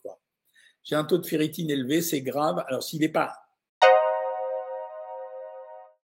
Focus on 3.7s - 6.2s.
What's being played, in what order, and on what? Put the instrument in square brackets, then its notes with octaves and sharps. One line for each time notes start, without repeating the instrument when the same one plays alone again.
[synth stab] C5 D#5 F#5 A#5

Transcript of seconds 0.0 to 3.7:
quoi. J'ai un taux de ferritine élevé, c'est grave. Alors, s'il n'est pas